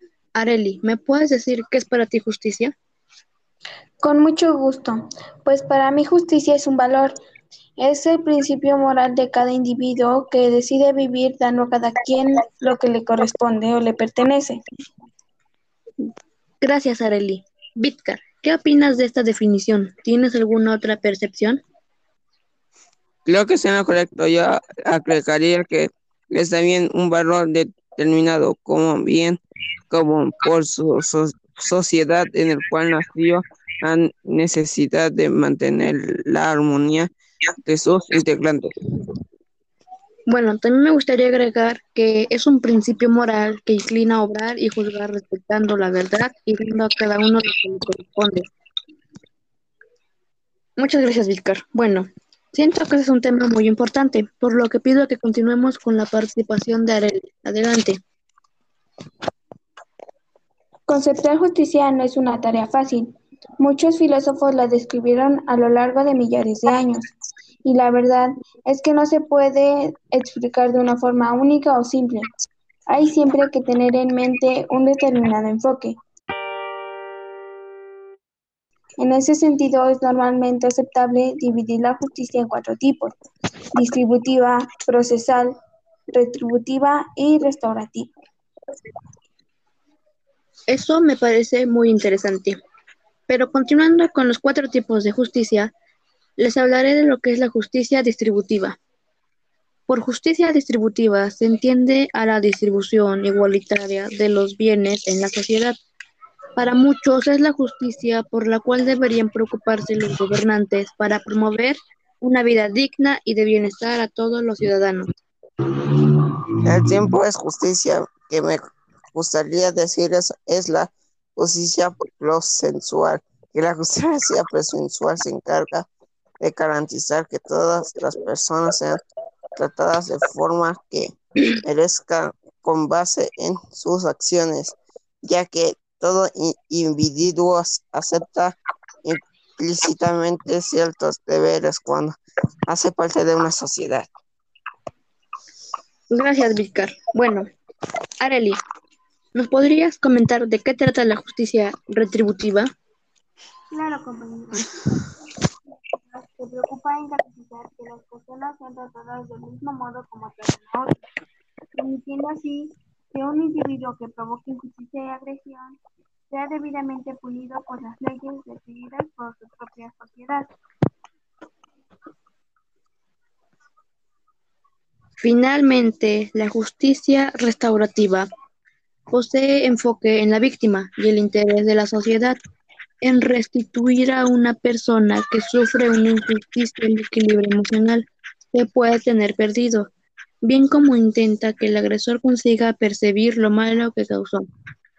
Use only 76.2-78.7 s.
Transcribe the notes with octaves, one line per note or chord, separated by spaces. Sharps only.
G4 A#4 D5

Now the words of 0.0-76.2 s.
Areli, ¿me puedes decir qué es para ti justicia? Con mucho gusto, pues para mí justicia es un valor, es el principio moral de cada individuo que decide vivir dando a cada quien lo que le corresponde o le pertenece. Gracias, Areli. Vitkar, ¿qué opinas de esta definición? ¿Tienes alguna otra percepción? Creo que sea correcto. Yo agregaría que es también un valor determinado como bien como por su sociedad en el cual nació la necesidad de mantener la armonía de sus integrantes. Bueno, también me gustaría agregar que es un principio moral que inclina a obrar y juzgar respetando la verdad y dando a cada uno lo que le corresponde. Muchas gracias, Víctor. Bueno, siento que es un tema muy importante, por lo que pido que continuemos con la participación de Arel. Adelante. Conceptuar justicia no es una tarea fácil. Muchos filósofos la describieron a lo largo de millares de años, y la verdad es que no se puede explicar de una forma única o simple. Hay siempre que tener en mente un determinado enfoque.